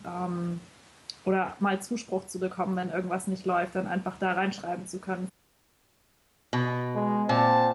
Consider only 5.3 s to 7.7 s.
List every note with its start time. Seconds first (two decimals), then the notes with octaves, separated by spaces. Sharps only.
6.53 B2
6.95 G#3
7.29 A#2 C4 A5